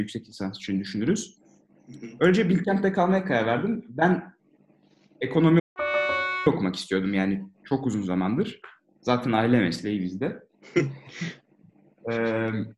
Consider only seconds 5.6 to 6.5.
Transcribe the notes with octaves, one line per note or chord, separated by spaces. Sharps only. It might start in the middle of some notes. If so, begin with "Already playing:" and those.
F#4 D5 D6
D5 D6
C#5 C#6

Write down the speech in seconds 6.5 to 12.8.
okumak istiyordum yani çok uzun zamandır. Zaten aile mesleği bizde. Ee,